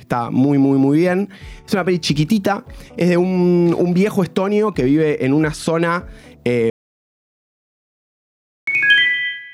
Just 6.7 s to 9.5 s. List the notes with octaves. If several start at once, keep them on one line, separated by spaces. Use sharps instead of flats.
C#7
D#7
G#6
G7
B6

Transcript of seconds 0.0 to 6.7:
está muy, muy, muy bien. Es una peli chiquitita. Es de un, un viejo estonio que vive en una zona eh,